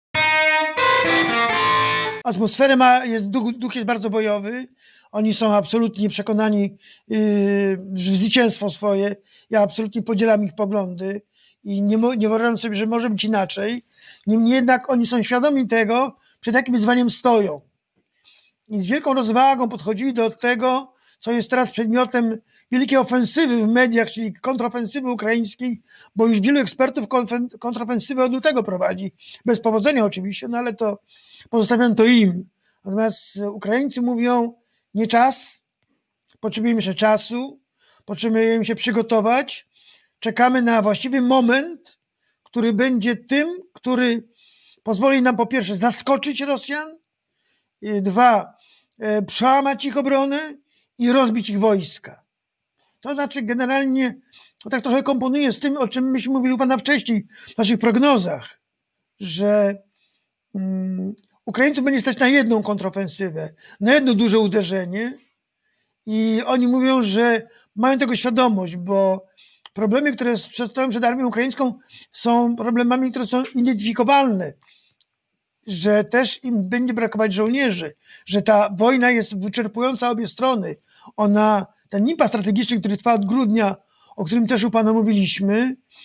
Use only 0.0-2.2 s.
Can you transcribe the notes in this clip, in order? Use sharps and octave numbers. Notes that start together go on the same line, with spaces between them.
D#4
B4 C5
E3 G4
A#3
A4 C6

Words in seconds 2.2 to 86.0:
atmosferę ma, jest, duch, duch jest bardzo bojowy. Oni są absolutnie przekonani yy, w zwycięstwo swoje. Ja absolutnie podzielam ich poglądy i nie, nie wyobrażam sobie, że może być inaczej. Niemniej jednak oni są świadomi tego, przed jakim wyzwaniem stoją. I z wielką rozwagą podchodzili do tego, co jest teraz przedmiotem wielkiej ofensywy w mediach, czyli kontrofensywy ukraińskiej, bo już wielu ekspertów kontrofensywę od tego prowadzi. Bez powodzenia oczywiście, no ale to pozostawiam to im. Natomiast Ukraińcy mówią, nie czas, potrzebujemy jeszcze czasu, potrzebujemy się przygotować, czekamy na właściwy moment, który będzie tym, który pozwoli nam po pierwsze zaskoczyć Rosjan, dwa, e, przełamać ich obronę i rozbić ich wojska. To znaczy generalnie, to tak trochę komponuje z tym, o czym myśmy mówili u Pana wcześniej w naszych prognozach, że um, Ukraińców będzie stać na jedną kontrofensywę, na jedno duże uderzenie i oni mówią, że mają tego świadomość, bo problemy, które stoją przed armią ukraińską są problemami, które są identyfikowalne że też im będzie brakować żołnierzy, że ta wojna jest wyczerpująca obie strony. Ona, ten impas strategiczny, który trwa od grudnia, o którym też u Pana mówiliśmy,